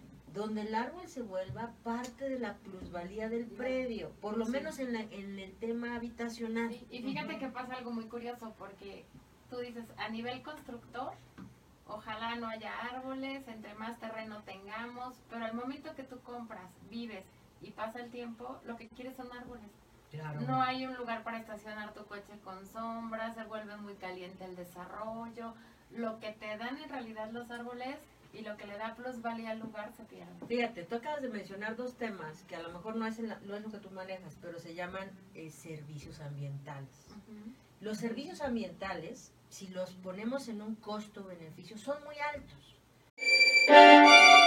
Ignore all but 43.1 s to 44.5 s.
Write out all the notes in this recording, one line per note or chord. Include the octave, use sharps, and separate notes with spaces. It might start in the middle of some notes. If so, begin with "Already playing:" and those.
D7
D4 G4 F5
F5 F#5 D6